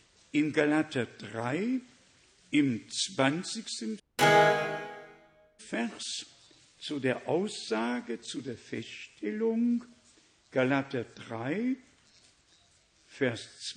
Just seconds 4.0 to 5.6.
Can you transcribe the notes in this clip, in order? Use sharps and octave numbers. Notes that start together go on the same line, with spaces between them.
D#3 G#3 B3 E4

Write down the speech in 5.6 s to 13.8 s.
Vers zu der Aussage, zu der Feststellung, Galater 3, Vers